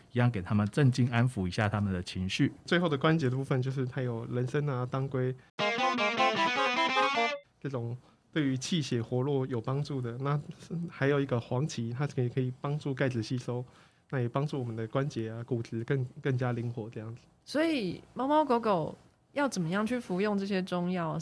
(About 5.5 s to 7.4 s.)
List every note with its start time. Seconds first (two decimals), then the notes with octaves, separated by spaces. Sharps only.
5.59 G#3 A#3
5.78 B3 C4 F4
5.98 G#3 A#3
6.18 A3 C4 F4
6.37 G3 E4
6.47 B3
6.56 C#4 G#4 C5
6.66 B3
6.77 C4 E4
6.89 C4
6.96 G#4 C5
7.03 C#4
7.15 A#3 D4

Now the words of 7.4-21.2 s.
这种对于气血活络有帮助的。那还有一个黄芪，它可以可以帮助钙质吸收，那也帮助我们的关节啊、骨质更更加灵活这样子。所以猫猫狗狗。要怎么样去服用这些中药？